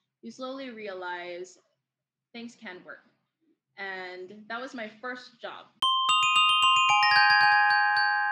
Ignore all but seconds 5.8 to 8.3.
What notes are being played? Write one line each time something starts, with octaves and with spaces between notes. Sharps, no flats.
C6 G7
D#6 F7
D#7
D#6 F7
G7
C6 F7
D#7
G#5 D7
A#6
G#6
G#5 G6
G#6
G#5 G6
G#6
G6
G6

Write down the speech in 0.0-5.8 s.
you slowly realize things can work. And that was my first job.